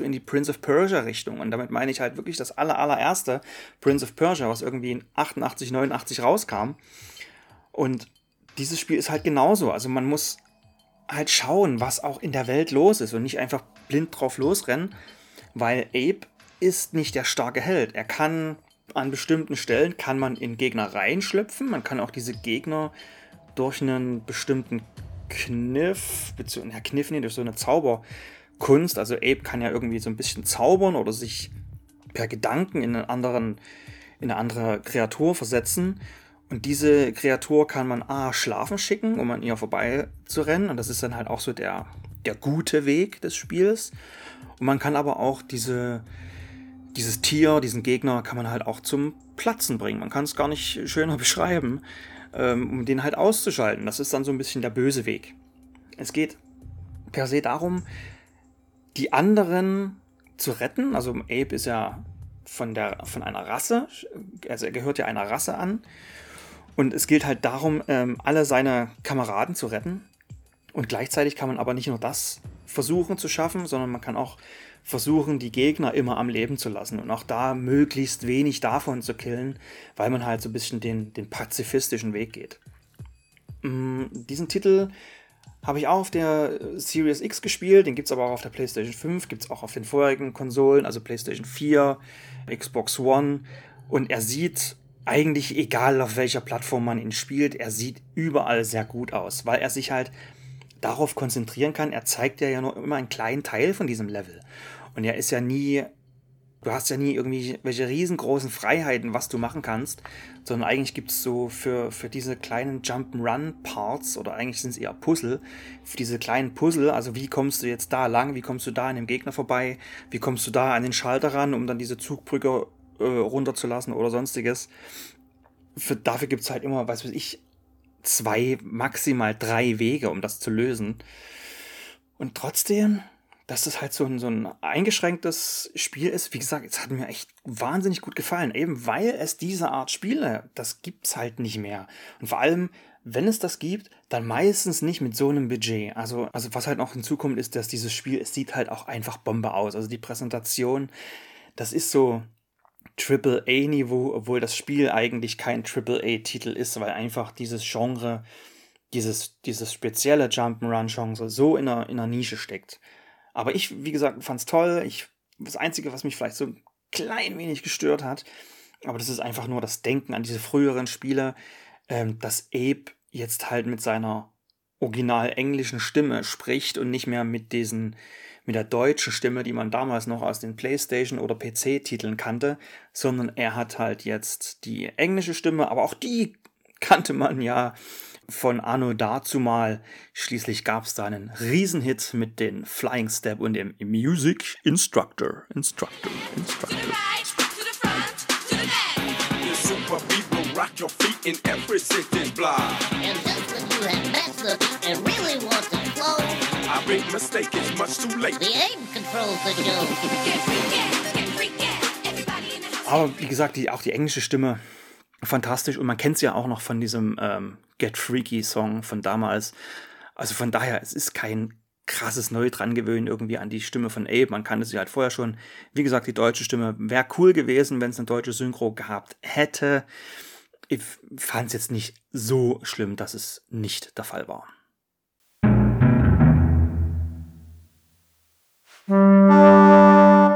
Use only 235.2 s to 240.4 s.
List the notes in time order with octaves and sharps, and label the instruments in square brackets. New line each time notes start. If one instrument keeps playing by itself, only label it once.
[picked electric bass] A#1 A#2 G#3
C3 A#3 C4
C#2 F#2
C3 D#3 A#3 B3
E2
[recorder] G3
[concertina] D4